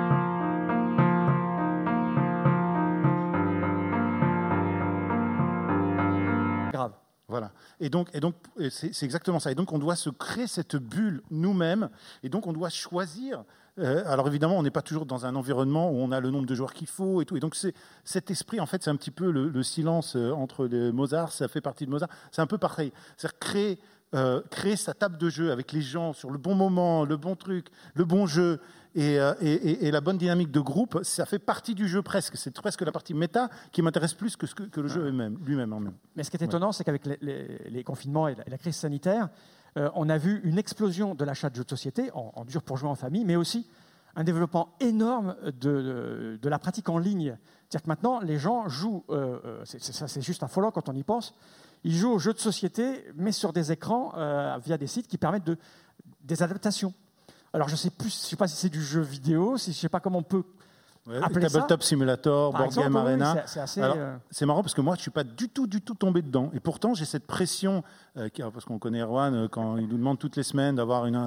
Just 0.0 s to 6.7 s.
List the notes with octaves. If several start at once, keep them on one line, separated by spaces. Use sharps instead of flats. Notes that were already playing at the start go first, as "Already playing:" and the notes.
Already playing: F3 A#3
F3
D#4
A#3
F3
F3
D#4
A#3
F3
F3
D#4
F3
G2
G2
A#3
F3
G2
G2
A#3
F3
G2
G2
A#3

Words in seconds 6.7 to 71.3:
grave. Voilà. Et donc, et donc, et c'est c'est exactement ça. Et donc, on doit se créer cette bulle nous-mêmes. Et donc, on doit choisir. euh, alors, évidemment, on n'est pas toujours dans un environnement où on a le nombre de joueurs qu'il faut et tout. Et donc, c'est cet esprit, en fait, c'est un petit peu le, le silence euh, entre les Mozart. Ça fait partie de Mozart. C'est un peu pareil. C'est-à-dire créer, euh, créer sa table de jeu avec les gens sur le bon moment, le bon truc, le bon jeu. Et, euh, et- la bonne dynamique de groupe, ça fait partie du jeu presque. C'est presque la partie méta qui m'intéresse plus que, ce que, que le jeu lui-même. en même. Mais ce qui est étonnant, c'est qu'avec les, les- les confinements et la, et la crise sanitaire, euh, on a vu une explosion de l'achat de jeux de société, en, en dur pour jouer en famille, mais aussi un développement énorme de, de- de la pratique en ligne. C'est-à-dire que maintenant, les gens jouent, euh, c'est juste affolant quand on y pense, ils jouent aux jeux de société, mais sur des écrans euh, via des sites qui permettent de, des adaptations. Alors je ne sais, plus, je sais pas si c'est du jeu vidéo, si, je ne sais pas comment on peut Ouais. Tabletop Simulator, Par Board exemple, Game oui, Arena. c'est- assez, euh, marrant parce que moi, je suis pas du tout, du tout tombé dedans. Et pourtant, j'ai cette pression, euh, parce qu'on connaît Erwan, euh, quand il nous demande toutes les semaines d'avoir une,